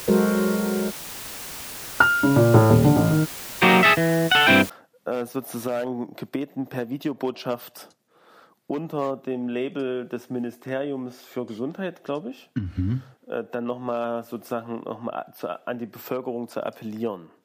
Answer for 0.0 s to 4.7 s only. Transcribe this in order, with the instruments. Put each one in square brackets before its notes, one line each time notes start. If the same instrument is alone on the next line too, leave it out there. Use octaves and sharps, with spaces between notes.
[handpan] F#3 G#3 F#4 A4 A#4 C5
[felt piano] F6
C#3
A#2
A2
D#1
D3
A1
D#3
[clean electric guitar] F#3 A#3 D#4 F#4 G4
G#4 A4 E5
E3
A4 F#5
G2 B2 C4 E4 G5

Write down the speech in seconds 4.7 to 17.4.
äh, sozusagen gebeten per Videobotschaft unter dem Label des Ministeriums für Gesundheit, glaube ich, äh, dann nochmal sozusagen noch mal zu, an die Bevölkerung zu appellieren.